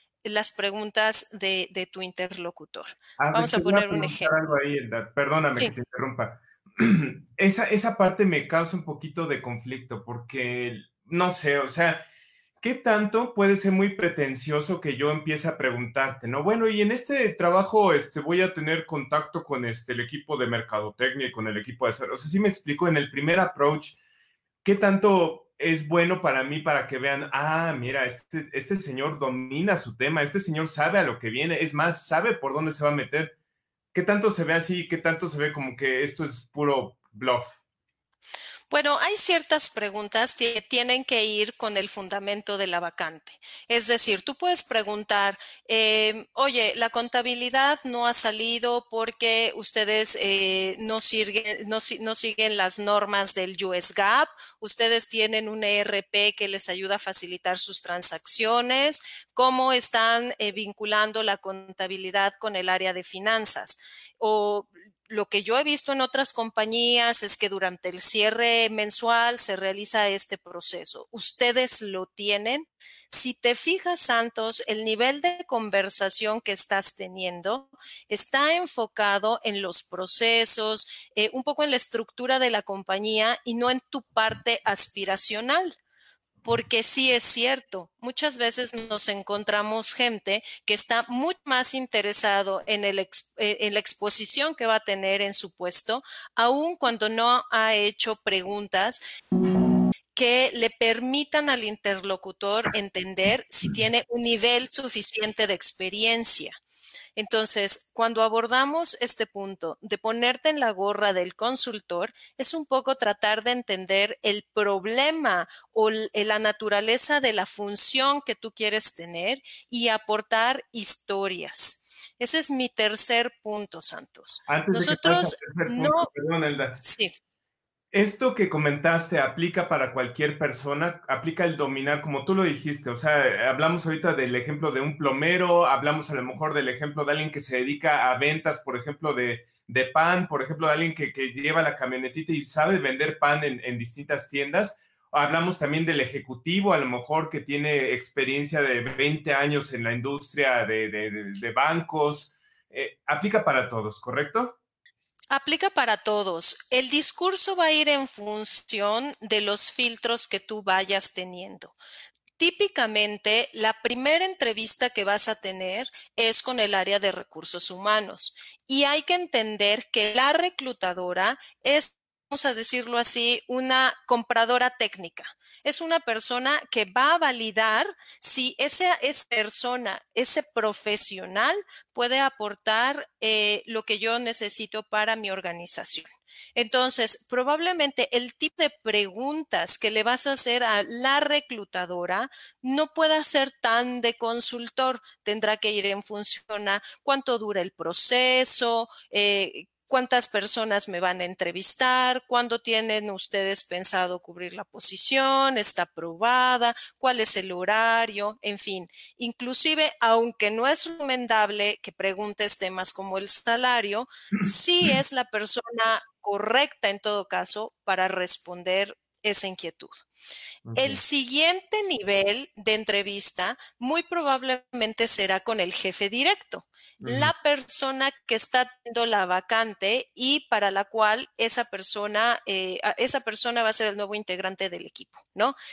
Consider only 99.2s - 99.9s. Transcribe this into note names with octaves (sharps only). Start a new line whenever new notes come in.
F#3
B1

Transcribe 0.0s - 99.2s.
las preguntas de, tu interlocutor. Ah, Vamos a poner un ejemplo. perdóname que te interrumpa. Esa, esa parte me causa un poquito de conflicto porque, no sé, o sea, ¿qué tanto puede ser muy pretencioso que yo empiece a preguntarte, no? Bueno, y en este trabajo este, voy a tener contacto con este, el equipo de mercadotecnia y con el equipo de... O sea, sí me explico, en el primer approach, ¿qué tanto es bueno para mí para que vean, ah, mira, este, este señor domina su tema, este señor sabe a lo que viene, es más, sabe por dónde se va a meter. ¿Qué tanto se ve así? ¿Qué tanto se ve como que esto es puro bluff? Bueno, hay ciertas preguntas que tienen que ir con el fundamento de la vacante. Es decir, tú puedes preguntar, em, oye, la contabilidad no ha salido porque ustedes eh, no, siguen, las normas del US GAAP, ustedes tienen un ERP que les ayuda a facilitar sus transacciones, cómo están eh, vinculando la contabilidad con el área de finanzas. O lo que yo he visto en otras compañías es que durante el cierre mensual se realiza este proceso. Ustedes lo tienen. Si te fijas, Santos, el nivel de conversación que estás teniendo está enfocado en los procesos, eh, un poco en la estructura de la compañía y no en tu parte aspiracional porque sí es cierto, muchas veces nos encontramos gente que está mucho más interesado en, el, eh, en la exposición que va a tener en su puesto, aun cuando no ha hecho preguntas